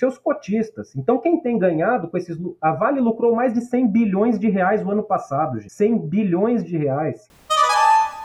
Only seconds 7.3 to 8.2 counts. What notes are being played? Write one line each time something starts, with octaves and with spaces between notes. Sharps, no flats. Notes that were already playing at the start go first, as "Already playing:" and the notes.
D#5
D5
B4
G#5
A5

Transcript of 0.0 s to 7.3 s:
seus cotistas. Então, quem tem ganhado com esses. A Vale lucrou mais de 100 bilhões de reais no ano passado, gente. 100 bilhões de reais.